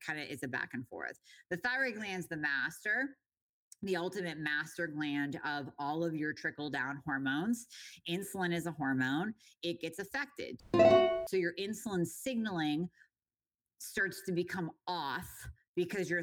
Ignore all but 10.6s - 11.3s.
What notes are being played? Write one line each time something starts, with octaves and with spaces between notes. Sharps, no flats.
F4
E5
F#5
F#4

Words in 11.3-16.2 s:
So your insulin signaling starts to become off because your